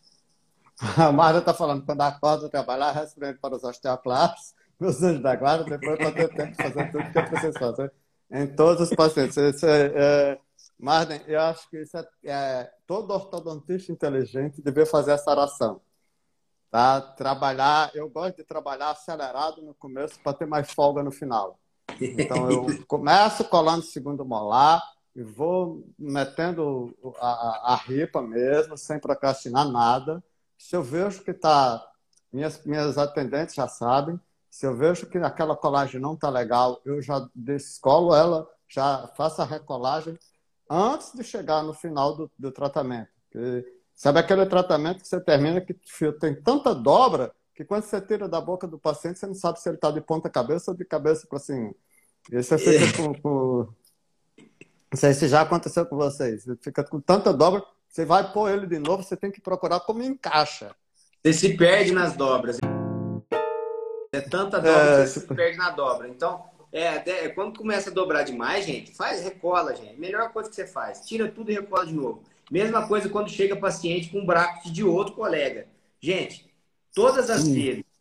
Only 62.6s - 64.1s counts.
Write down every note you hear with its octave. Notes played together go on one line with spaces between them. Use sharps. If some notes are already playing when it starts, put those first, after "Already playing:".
A2 C#3 F3
A4 A#4 D#5 G5 A5